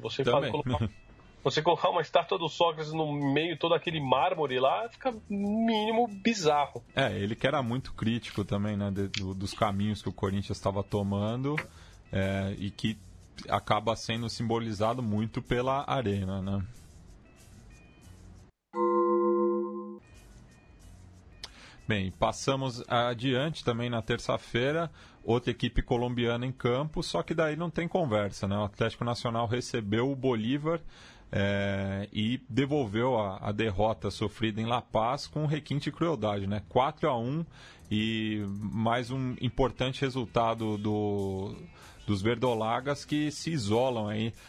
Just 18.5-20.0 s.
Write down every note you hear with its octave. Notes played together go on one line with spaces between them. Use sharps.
G#3 F4 B4 A#5 C6